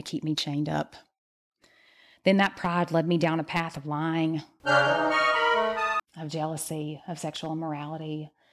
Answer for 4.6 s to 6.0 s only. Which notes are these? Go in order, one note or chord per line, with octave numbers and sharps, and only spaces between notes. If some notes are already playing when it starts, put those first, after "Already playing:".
C#3 C#4 D4 F6 G6
E3 D#4
D#5 C#6 F6
A#4 B5
A3
A5 D#6